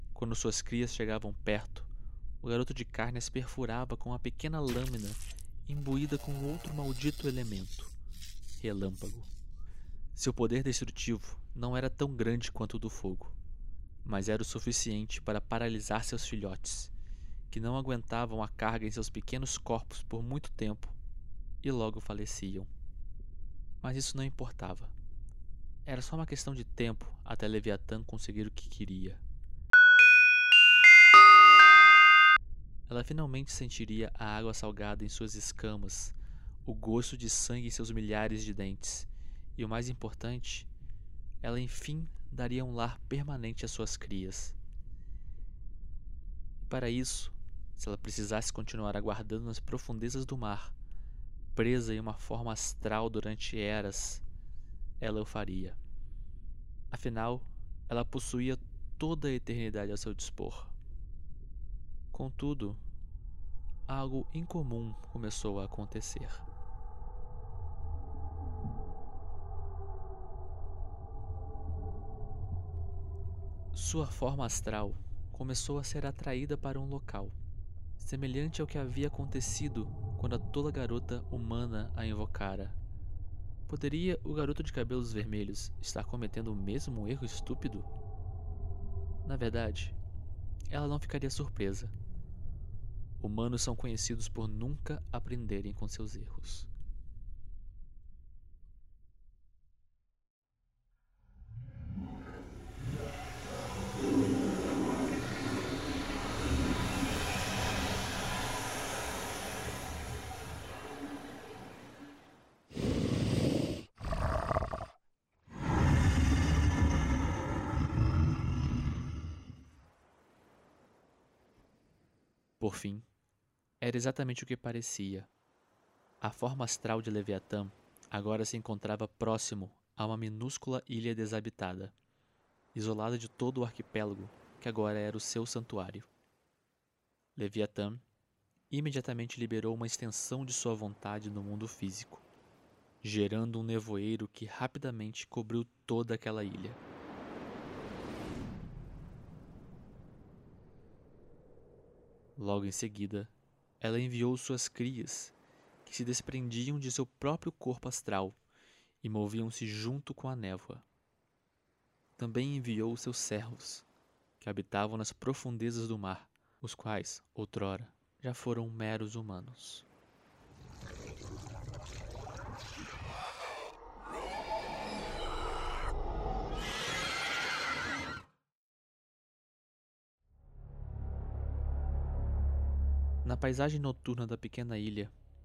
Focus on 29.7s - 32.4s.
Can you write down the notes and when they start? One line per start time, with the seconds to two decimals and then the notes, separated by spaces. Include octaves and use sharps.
29.73 F#6
29.99 D#7
30.52 F7
30.84 C7
31.14 D#6
31.59 G6